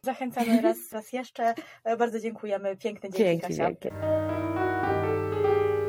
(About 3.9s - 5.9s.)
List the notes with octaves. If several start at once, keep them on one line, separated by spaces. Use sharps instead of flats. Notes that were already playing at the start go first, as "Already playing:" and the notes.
Already playing: G2 D#3
D#4
E4
F#4
G2 D#3 G4
A4
G#4
G4